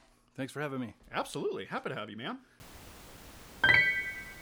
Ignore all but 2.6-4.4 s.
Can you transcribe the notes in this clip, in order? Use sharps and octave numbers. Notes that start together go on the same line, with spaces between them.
G6
B6
C#7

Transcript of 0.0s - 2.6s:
Thanks for having me. absolutely happy to have you, man.